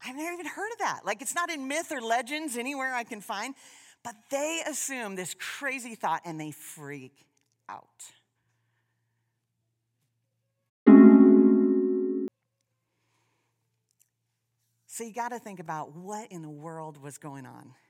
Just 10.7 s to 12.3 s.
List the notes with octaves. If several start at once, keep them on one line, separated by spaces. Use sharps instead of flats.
G#3 A3 C4 C#4 F#4 G#4